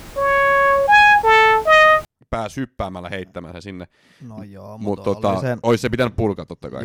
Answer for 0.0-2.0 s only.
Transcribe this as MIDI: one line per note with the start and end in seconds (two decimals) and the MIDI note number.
0.17 0.85 73
0.87 1.20 80
1.23 1.60 69
1.66 1.96 75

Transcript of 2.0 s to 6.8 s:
pääsi hyppäämällä heittämään se sinne. no joo, Mutta mut, tota, oli se, olisi se pitänyt purkaa totta kai.